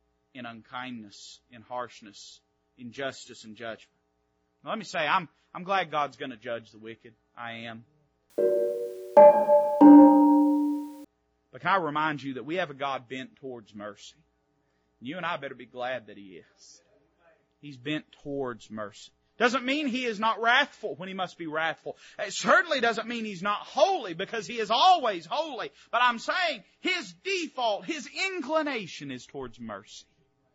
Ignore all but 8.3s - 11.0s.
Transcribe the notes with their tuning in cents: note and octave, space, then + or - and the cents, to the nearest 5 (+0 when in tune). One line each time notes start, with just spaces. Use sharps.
F#4 +0 A#4 +40 D5 -25
D5 +5 A5 -40
D4 +0 C#5 -45 A#5 +0